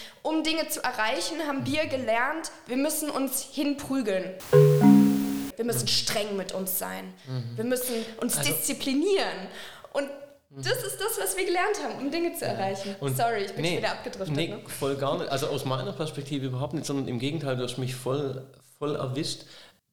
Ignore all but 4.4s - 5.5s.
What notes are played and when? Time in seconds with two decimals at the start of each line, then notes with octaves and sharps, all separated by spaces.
4.53 D3 G#4 B4
4.81 G#3 C#4